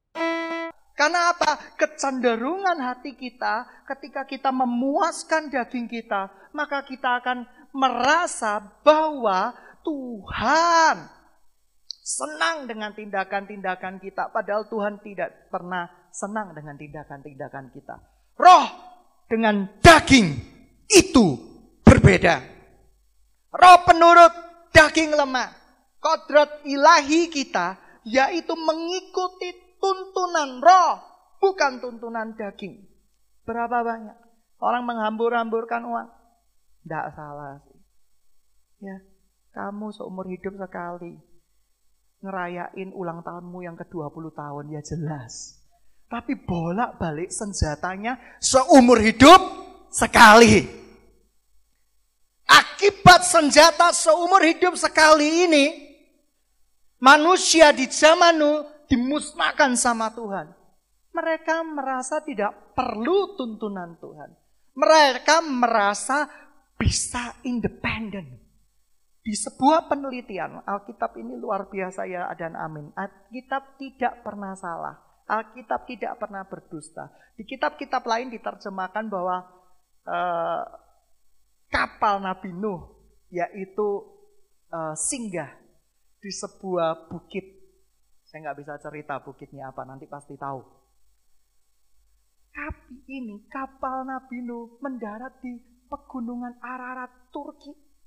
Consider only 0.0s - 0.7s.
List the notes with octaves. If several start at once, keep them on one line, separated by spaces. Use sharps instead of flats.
E4